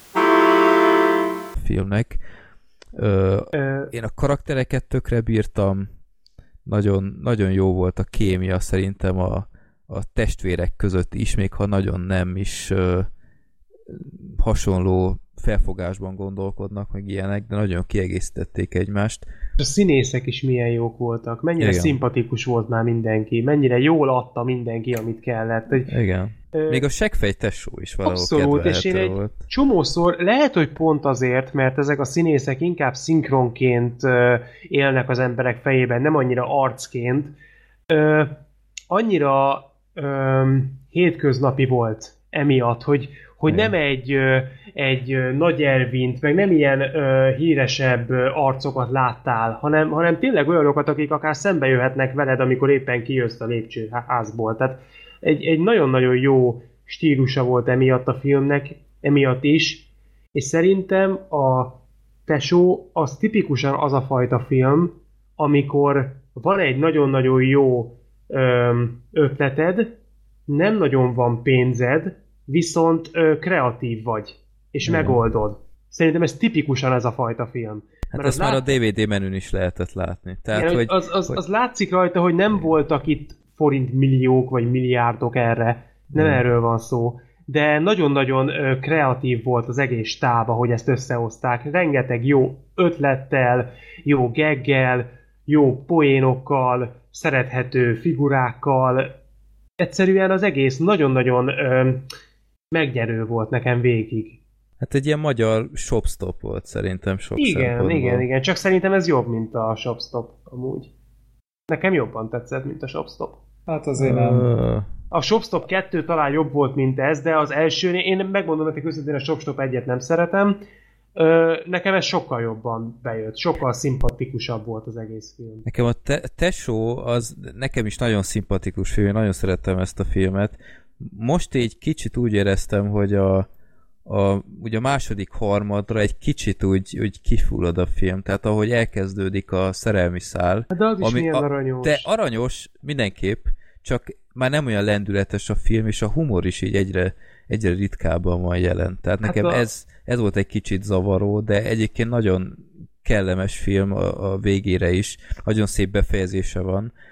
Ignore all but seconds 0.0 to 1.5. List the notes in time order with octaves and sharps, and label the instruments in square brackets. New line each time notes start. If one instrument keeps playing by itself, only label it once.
[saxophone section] F#3 A3 E4 F4 G4